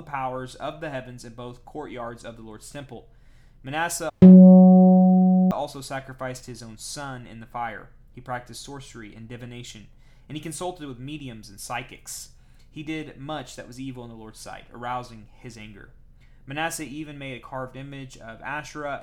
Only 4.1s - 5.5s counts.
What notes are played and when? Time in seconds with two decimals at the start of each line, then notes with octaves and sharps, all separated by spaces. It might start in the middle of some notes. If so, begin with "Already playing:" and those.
4.22 F#3